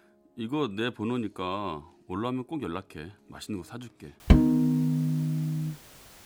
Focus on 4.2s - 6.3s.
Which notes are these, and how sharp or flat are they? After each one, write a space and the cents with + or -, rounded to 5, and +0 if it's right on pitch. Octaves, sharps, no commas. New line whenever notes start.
D#3 +0 B3 +30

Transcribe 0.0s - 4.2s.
이거 내 번호니까 올라오면 꼭 연락해. 맛있는 거 사줄게.